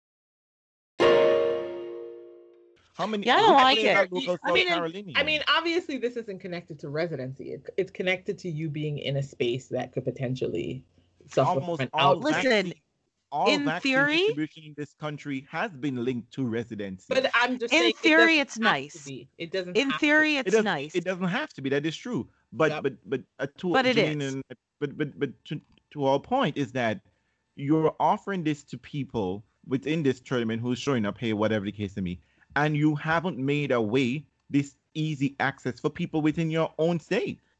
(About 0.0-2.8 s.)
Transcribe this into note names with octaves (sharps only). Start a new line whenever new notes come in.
F4 G#4 A#4 C#5 D#5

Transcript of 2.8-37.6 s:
How many? Yeah, I don't how like many it. I mean, Carolinians? I mean, obviously, this isn't connected to residency. It, it's connected to you being in a space that could potentially suffer almost from an all outbreak. Listen, all in vaccine theory- distribution in this country has been linked to residency. But I'm just In saying, theory, doesn't it's nice. It doesn't. In have to theory, be. it's it nice. It doesn't have to be. That is true. But Yep. but but uh, to But it Janine is. and- but but but to, to our point is that you're offering this to people within this tournament who's showing up here, whatever the case may be, and you haven't made a way this easy access for people within your own state.